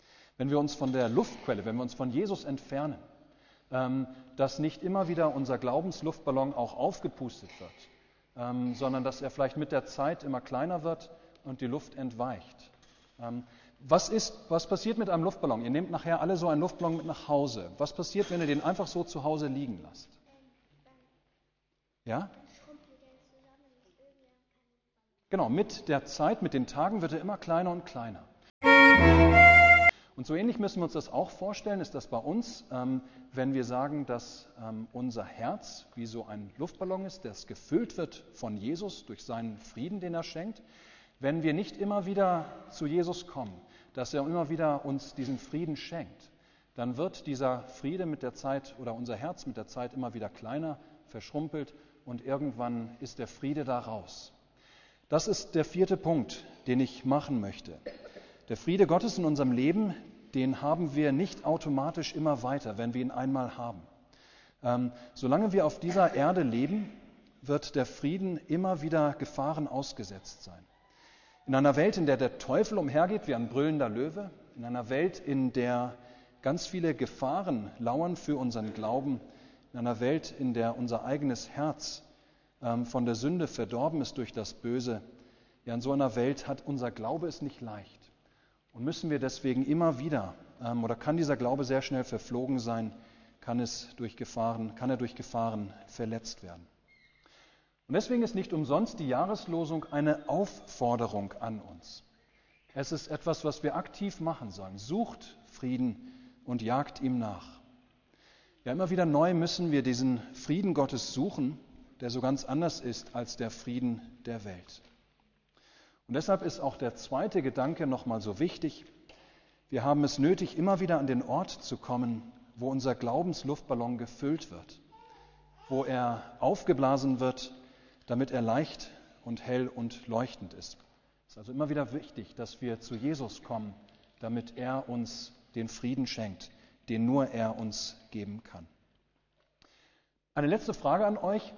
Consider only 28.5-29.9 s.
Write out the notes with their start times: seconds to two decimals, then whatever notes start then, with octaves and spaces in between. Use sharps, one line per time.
28.63 C#4 A#4
28.97 E2 E4
29.32 F5